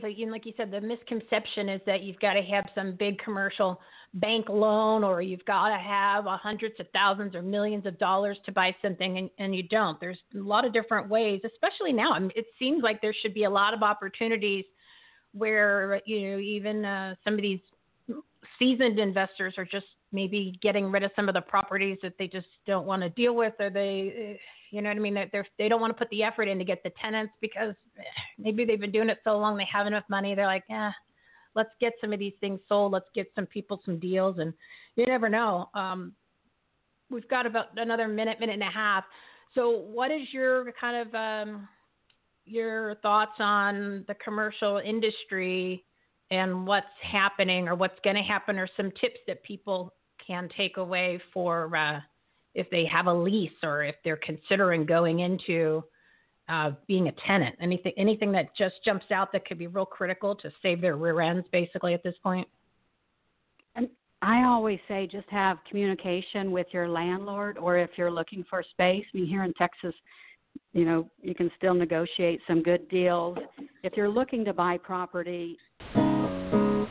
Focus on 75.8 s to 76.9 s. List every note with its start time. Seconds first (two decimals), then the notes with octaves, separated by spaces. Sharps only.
75.95 C#3 G#3 B3 D#4
76.23 F#2
76.52 C#3 G#3 B3 D#4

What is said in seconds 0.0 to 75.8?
Like you, like you said, the misconception is that you've got to have some big commercial bank loan, or you've got to have hundreds of thousands or millions of dollars to buy something, and, and you don't. There's a lot of different ways, especially now. I mean, it seems like there should be a lot of opportunities where you know even uh, some of these seasoned investors are just maybe getting rid of some of the properties that they just don't want to deal with, or they eh, you know what I mean? They're, they don't want to put the effort in to get the tenants because eh, maybe they've been doing it so long they have enough money. They're like, yeah, let's get some of these things sold. Let's get some people some deals. And you never know. Um, we've got about another minute, minute and a half. So, what is your kind of um, your thoughts on the commercial industry and what's happening or what's going to happen, or some tips that people can take away for uh, if they have a lease or if they're considering going into uh, being a tenant? Anything anything that just jumps out that could be real critical to save their rear ends, basically at this point. And I always say just have communication with your landlord, or if you're looking for space. I mean, here in Texas, you know, you can still negotiate some good deals. If you're looking to buy property,